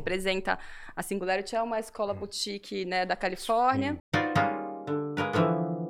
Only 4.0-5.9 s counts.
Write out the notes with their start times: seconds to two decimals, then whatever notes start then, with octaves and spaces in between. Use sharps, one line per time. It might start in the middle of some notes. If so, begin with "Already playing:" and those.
4.13 D#4 F4 F#4 B4 C5 D5
4.35 G3 G#3 A#3 C#4 D#4 F4
4.87 D3
5.17 G#3 A#3 A#4 B4
5.33 D3 E3 F3 A#3 B3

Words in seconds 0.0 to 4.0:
representa. A Singularity é uma escola boutique, né, da Califórnia.